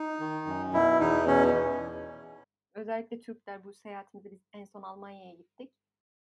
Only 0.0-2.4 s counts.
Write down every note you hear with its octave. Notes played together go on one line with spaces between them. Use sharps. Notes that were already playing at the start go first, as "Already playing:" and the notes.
Already playing: D#4
D#3
F#2
B2 E4
E2 D#4
B2 C#4